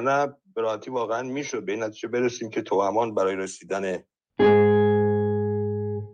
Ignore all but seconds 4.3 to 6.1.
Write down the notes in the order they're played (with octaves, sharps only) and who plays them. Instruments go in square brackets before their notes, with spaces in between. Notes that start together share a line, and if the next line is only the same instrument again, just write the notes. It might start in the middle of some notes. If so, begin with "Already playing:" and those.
[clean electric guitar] G#2 G#4